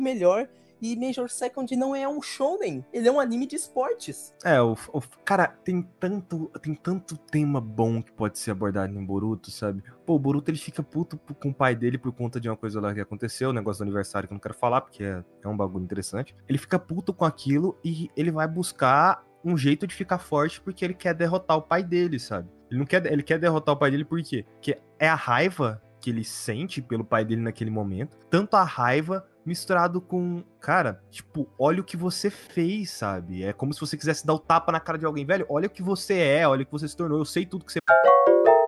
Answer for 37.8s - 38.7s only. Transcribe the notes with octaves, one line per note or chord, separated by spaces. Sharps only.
C5 E5 G#5 F6 G6
B4 C#5 F5 F#5 C#6
F4 G4 C5 D5
A4 A#4 E5 G5 A#5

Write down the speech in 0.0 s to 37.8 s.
melhor. E Major Second não é um shonen, ele é um anime de esportes. É, o, o- cara, tem tanto, tem tanto tema bom que pode ser abordado em Boruto, sabe? Pô, o Boruto ele fica puto com o pai dele por conta de uma coisa lá que aconteceu, o negócio do aniversário que eu não quero falar, porque é, é um bagulho interessante. Ele fica puto com aquilo e ele vai buscar um jeito de ficar forte porque ele quer derrotar o pai dele, sabe? Ele não quer, ele quer derrotar o pai dele por quê? Porque é a raiva que ele sente pelo pai dele naquele momento, tanto a raiva misturado com, cara, tipo, olha o que você fez, sabe? É como se você quisesse dar o tapa na cara de alguém, velho. Olha o que você é, olha o que você se tornou. Eu sei tudo que você